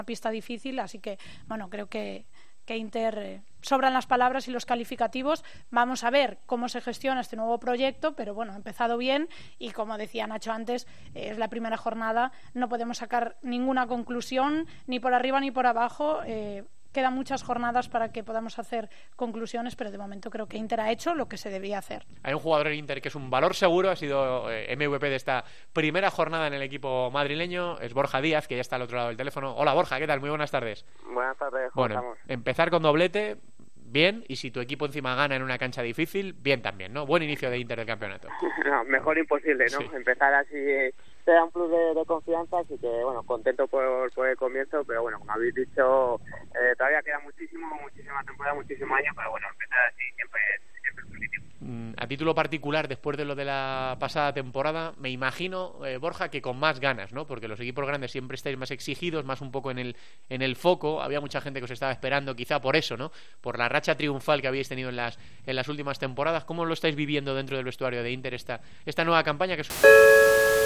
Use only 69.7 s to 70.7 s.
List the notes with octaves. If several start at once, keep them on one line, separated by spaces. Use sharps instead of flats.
A4 C#5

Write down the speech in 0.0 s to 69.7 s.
pista difícil así que, bueno, creo que, que Inter eh, sobran las palabras y los calificativos. Vamos a ver cómo se gestiona este nuevo proyecto, pero bueno, ha empezado bien y como decía Nacho antes, eh, es la primera jornada, no podemos sacar ninguna conclusión ni por arriba ni por abajo. Eh, quedan muchas jornadas para que podamos hacer conclusiones, pero de momento creo que Inter ha hecho lo que se debía hacer. Hay un jugador en Inter que es un valor seguro, ha sido eh, MVP de esta primera jornada en el equipo madrileño, es Borja Díaz, que ya está al otro lado del teléfono. Hola Borja, ¿qué tal? Muy buenas tardes. Buenas tardes, bueno, empezar con doblete, bien, y si tu equipo encima gana en una cancha difícil, bien también, ¿no? Buen inicio de Inter del campeonato. mejor imposible, ¿no? Empezar así te da un plus de, confianza, así que bueno, contento por, por, el comienzo, pero bueno, como habéis dicho, eh, todavía queda muchísimo, muchísima temporada, muchísimo año, pero bueno, empezar así siempre Mm, a título particular, después de lo de la pasada temporada, me imagino, eh, Borja, que con más ganas, ¿no? Porque los equipos grandes siempre estáis más exigidos, más un poco en el, en el foco. Había mucha gente que os estaba esperando, quizá por eso, ¿no? Por la racha triunfal que habéis tenido en las, en las últimas temporadas. ¿Cómo lo estáis viviendo dentro del vestuario de Inter esta, esta nueva campaña, que es